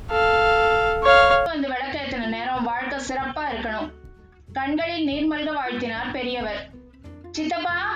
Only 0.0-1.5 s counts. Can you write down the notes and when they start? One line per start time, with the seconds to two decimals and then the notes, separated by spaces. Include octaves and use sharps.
0.10 A4 F5
1.03 C#5 F5